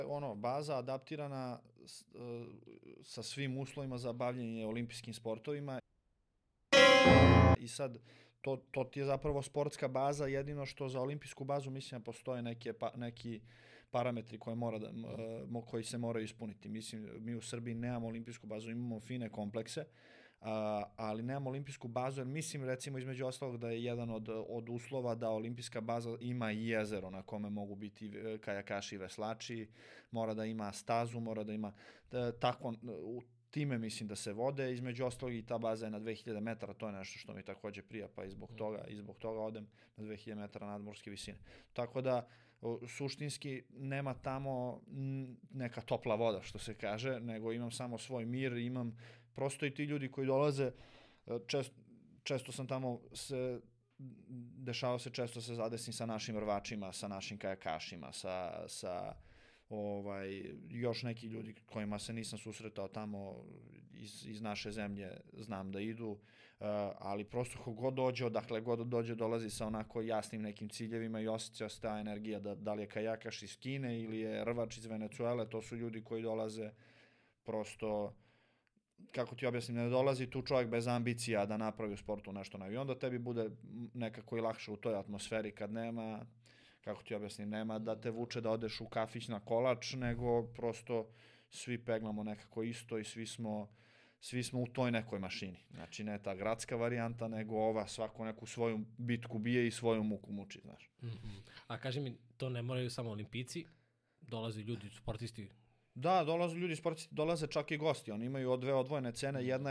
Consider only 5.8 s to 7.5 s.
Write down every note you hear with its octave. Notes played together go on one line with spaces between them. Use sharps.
C4 C#4
A#1 F2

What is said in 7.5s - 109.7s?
i sad to, to ti je zapravo sportska baza, jedino što za olimpijsku bazu mislim da postoje neke, pa, neki parametri koje mora da, mo, koji se moraju ispuniti. Mislim, mi u Srbiji nemamo olimpijsku bazu, imamo fine komplekse, ali nemamo olimpijsku bazu, jer mislim recimo između ostalog da je jedan od, od uslova da olimpijska baza ima i jezero na kome mogu biti e, kajakaši i veslači, mora da ima stazu, mora da ima da, tako, u time mislim da se vode, između ostalog i ta baza je na 2000 metara, to je nešto što mi takođe prija, pa i zbog toga, i zbog toga odem na 2000 metara nadmorske visine. Tako da, suštinski nema tamo neka topla voda, što se kaže, nego imam samo svoj mir, imam prosto i ti ljudi koji dolaze, e, čest, često sam tamo se dešava se često se zadesim sa našim rvačima, sa našim kajakašima, sa, sa ovaj, još neki ljudi kojima se nisam susretao tamo iz, iz naše zemlje znam da idu, uh, ali prosto ko god dođe, odakle god dođe, dolazi sa onako jasnim nekim ciljevima i osjeća se ta energija da, da li je kajakaš iz Kine ili je rvač iz Venecuele, to su ljudi koji dolaze prosto kako ti objasnim, ne dolazi tu čovjek bez ambicija da napravi u sportu nešto na i onda tebi bude nekako i lakše u toj atmosferi kad nema kako ti objasnim, nema da te vuče da odeš u kafić na kolač, nego prosto svi peglamo nekako isto i svi smo svi smo u toj nekoj mašini. Znači, ne ta gradska varijanta, nego ova svako neku svoju bitku bije i svoju muku muči, znaš. Mm -hmm. A kaži mi, to ne moraju samo olimpici, dolaze ljudi, sportisti Da, dolaze ljudi sportisti, dolaze čak i gosti. Oni imaju dve odvojene cene, jedna